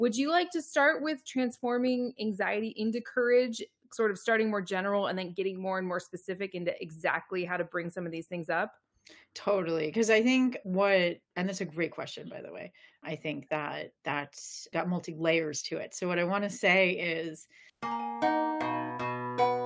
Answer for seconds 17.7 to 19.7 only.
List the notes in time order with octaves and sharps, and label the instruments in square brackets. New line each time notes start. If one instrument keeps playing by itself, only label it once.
[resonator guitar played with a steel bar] A#3 [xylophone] G#5
[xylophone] A#5
G#5
[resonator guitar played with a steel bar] D#4 [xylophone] F#5
[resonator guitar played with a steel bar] B2 [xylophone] F5
[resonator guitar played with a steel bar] B2
[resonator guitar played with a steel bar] B4 [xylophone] F#5